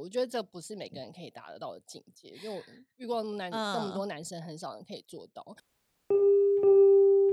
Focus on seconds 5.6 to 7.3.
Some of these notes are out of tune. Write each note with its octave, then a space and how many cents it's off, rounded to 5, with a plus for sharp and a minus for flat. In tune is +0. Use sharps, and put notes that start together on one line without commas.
G4 +35
G4 +10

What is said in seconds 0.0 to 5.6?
我觉得这不是每个人可以达得到的境界，因为我遇过男这么多男生，很少人可以做到，